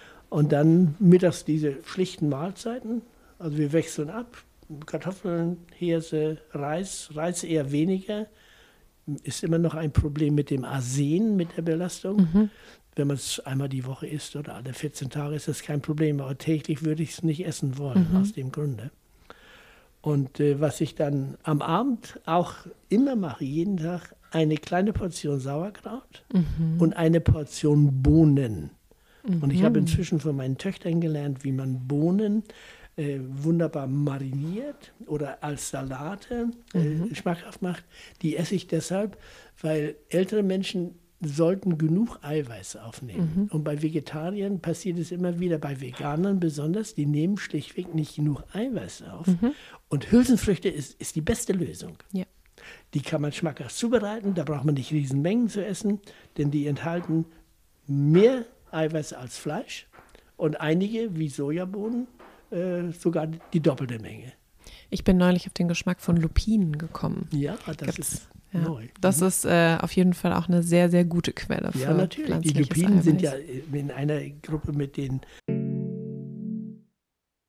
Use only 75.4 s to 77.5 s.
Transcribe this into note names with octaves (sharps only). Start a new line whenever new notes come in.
C#3 F#3 A3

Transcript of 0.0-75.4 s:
und dann mittags diese schlichten Mahlzeiten. Also wir wechseln ab. Kartoffeln, Hirse, Reis, Reis eher weniger. Ist immer noch ein Problem mit dem Arsen, mit der Belastung. Mhm. Wenn man es einmal die Woche isst oder alle 14 Tage, ist das kein Problem. Aber täglich würde ich es nicht essen wollen, mhm. aus dem Grunde. Und äh, was ich dann am Abend auch immer mache, jeden Tag, eine kleine Portion Sauerkraut mhm. und eine Portion Bohnen. Mhm. Und ich habe mhm. inzwischen von meinen Töchtern gelernt, wie man Bohnen äh, wunderbar mariniert oder als Salate äh, mhm. schmackhaft macht. Die esse ich deshalb, weil ältere Menschen sollten genug Eiweiß aufnehmen. Mhm. Und bei Vegetariern passiert es immer wieder, bei Veganern besonders, die nehmen schlichtweg nicht genug Eiweiß auf. Mhm. Und Hülsenfrüchte ist, ist die beste Lösung. Ja. Die kann man schmackhaft zubereiten, da braucht man nicht Riesenmengen zu essen, denn die enthalten mehr Eiweiß als Fleisch und einige, wie Sojabohnen, äh, sogar die doppelte Menge. Ich bin neulich auf den Geschmack von Lupinen gekommen. Ja, das Gibt's? ist ja. neu. Das mhm. ist äh, auf jeden Fall auch eine sehr, sehr gute Quelle für Ja, natürlich. Die Lupinen Eiweiß. sind ja in einer Gruppe mit den